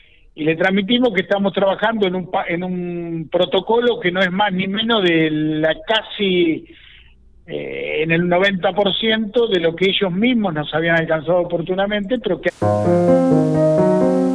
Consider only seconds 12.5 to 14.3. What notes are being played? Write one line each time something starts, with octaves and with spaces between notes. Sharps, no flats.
G#2
F3
C4
D#3
D#4
F#3
C4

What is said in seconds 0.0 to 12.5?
y le transmitimos que estamos trabajando en un, en un protocolo que no es más ni menos de la casi eh, en el 90% de lo que ellos mismos nos habían alcanzado oportunamente, pero que